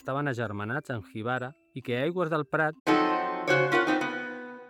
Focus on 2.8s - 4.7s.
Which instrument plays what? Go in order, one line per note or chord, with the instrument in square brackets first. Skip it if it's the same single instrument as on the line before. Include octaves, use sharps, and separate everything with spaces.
[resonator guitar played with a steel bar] F3 F#3 C4 D#4 F#4 A4
C#3 F#4 C5 C#5
C#4 F4 A#4 F#5
B3 C4 D#4
B3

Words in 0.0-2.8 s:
estaven agermanats en Jibara i que Aigües del Prat